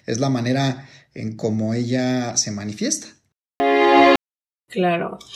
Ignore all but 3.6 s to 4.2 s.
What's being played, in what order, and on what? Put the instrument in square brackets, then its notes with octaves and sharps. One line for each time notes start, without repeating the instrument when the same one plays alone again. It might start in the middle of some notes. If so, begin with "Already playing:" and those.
Already playing: [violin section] C#4 F4 G#4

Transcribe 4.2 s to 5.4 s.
Claro.